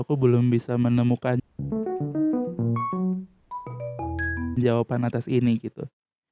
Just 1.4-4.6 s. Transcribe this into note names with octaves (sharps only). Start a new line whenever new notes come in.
C#2
A3
F#4
D3
D#4
B3
F3
A#2
C#6
F#3
B5
B2
D5
E2
G#6
B3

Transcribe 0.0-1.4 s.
Aku belum bisa menemukan